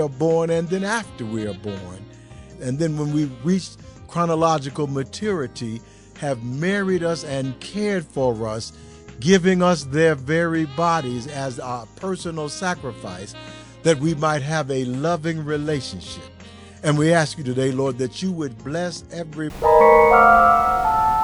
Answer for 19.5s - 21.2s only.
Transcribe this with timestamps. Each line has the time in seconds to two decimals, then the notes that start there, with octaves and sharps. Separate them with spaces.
19.62 A#4 B4 D#5 G#5 A#5 B5
19.80 A3 C5 C#6 B6 C#7
20.10 C5 F5 F#5 D6 E6 F6
20.37 F#5 E6
20.85 A5 E6